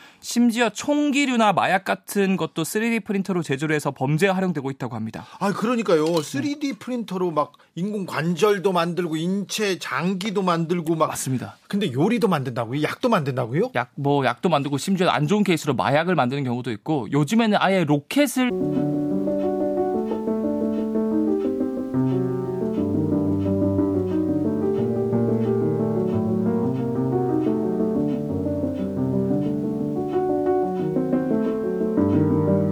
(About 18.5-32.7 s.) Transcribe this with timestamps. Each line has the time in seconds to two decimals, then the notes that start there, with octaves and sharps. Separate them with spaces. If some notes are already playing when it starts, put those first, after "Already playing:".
Already playing: F#3
18.60 D3
18.76 D3
18.93 D3
19.11 G3
19.27 D4
19.43 F#4
19.60 D4
19.77 F#4
19.94 A3
20.11 A4
20.27 A3
20.44 D4
20.61 A3
20.78 A3
20.95 A3
21.11 D#4
21.27 G4
21.45 C4
21.60 C4
21.77 C4
21.94 C3
22.12 F#3
22.28 F#3
22.45 F#3
22.61 A3
22.77 G2
22.94 D#3
23.11 G2
23.28 G2
23.45 G3
23.61 G2
23.78 G2
23.94 F#3
24.11 D#4
24.28 D3
24.45 A3
24.62 G4
24.78 A#2
24.96 G4
25.12 A#2
25.28 A3
25.45 G4
25.61 D#3
25.79 A3
25.95 F#3
26.13 A2
26.28 F#3
26.46 A#3
26.63 C3
26.78 A#3
26.95 C3
27.12 F#4
27.29 D#4
27.46 A3
27.63 F#3
27.79 A3
27.95 D3
28.13 D3
28.29 F#2
28.45 D4
28.63 C4
28.79 G3
28.97 C3
29.13 G3
29.30 D3
29.46 A3
29.63 A3
29.80 D3
29.96 F#4
30.13 F#4
30.29 D4
30.46 F#4
30.63 F#3
30.79 D#3
30.96 C4
31.13 C4
31.31 A3
31.46 A3
31.63 F#3
31.80 A3
31.97 G2
32.13 D#3
32.31 D#3
32.47 G3